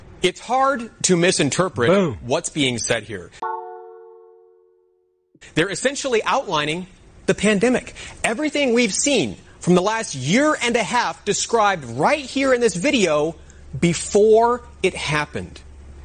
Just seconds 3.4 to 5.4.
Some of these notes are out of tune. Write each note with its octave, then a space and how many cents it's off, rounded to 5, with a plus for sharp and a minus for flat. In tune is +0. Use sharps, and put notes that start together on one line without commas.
F#4 -20 A4 +45 A5 +0